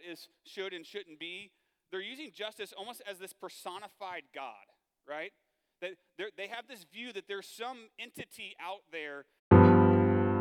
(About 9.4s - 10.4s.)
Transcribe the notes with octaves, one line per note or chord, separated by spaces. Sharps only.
G2 F3 B3